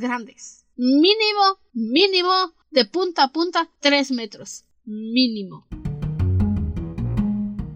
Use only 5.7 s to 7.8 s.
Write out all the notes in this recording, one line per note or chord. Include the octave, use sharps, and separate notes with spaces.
D#4
D3
D#3
F#2
G#3
D#2
E2
A#1
G#3
D#3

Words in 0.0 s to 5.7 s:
grandes, mínimo, mínimo, de punta a punta, tres metros mínimo.